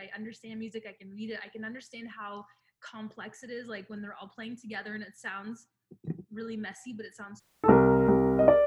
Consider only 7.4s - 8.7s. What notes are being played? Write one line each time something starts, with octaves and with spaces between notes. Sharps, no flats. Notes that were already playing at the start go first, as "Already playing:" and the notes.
A4
C2 A#4
C2
D#5
D5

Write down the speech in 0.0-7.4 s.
I understand music, I can read it, I can understand how complex it is like when they're all playing together and it sounds really messy, but it sounds